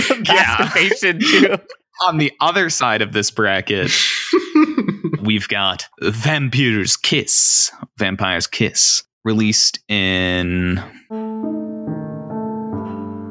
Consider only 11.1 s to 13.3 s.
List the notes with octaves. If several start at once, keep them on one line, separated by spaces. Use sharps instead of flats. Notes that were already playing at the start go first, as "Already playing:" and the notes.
Already playing: A3
D#4
D#3
A3
G2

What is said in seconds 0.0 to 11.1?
masturbation to. on the other side of this bracket, we've got Vampire's Kiss, Vampire's Kiss, released in